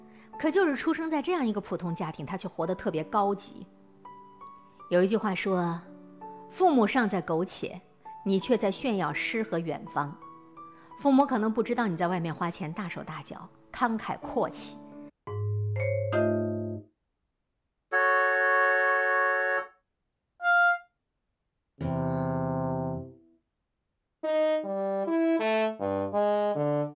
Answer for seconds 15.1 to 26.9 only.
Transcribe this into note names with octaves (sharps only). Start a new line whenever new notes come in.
G#2
C5 C#5
A3 D#4 F4 G4 D#5 E5
F#4 A4 C#5
F5
E2 C3
D#4
G3
E4
A3
G2
G#3
D3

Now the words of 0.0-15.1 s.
可就是出生在这样一个普通家庭，她却活得特别高级。有一句话说：“父母尚在苟且，你却在炫耀诗和远方。”父母可能不知道你在外面花钱大手大脚、慷慨阔气。